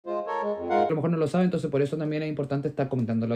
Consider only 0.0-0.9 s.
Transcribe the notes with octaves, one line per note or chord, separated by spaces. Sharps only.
G#3 F4 C5
A4 A#4 C#5
G#3
F2
G#2 G#3 F4 A#4 F5 F#5